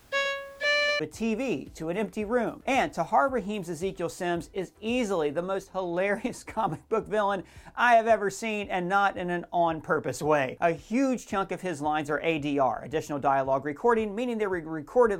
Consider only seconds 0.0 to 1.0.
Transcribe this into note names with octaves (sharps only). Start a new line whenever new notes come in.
C#5
D5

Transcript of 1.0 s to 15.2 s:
a TV, to an empty room. And Tahar Rahim's Ezekiel Sims is easily the most hilarious comic book villain I have ever seen, and not in an on purpose way. A huge chunk of his lines are ADR, additional dialogue recording, meaning they were recorded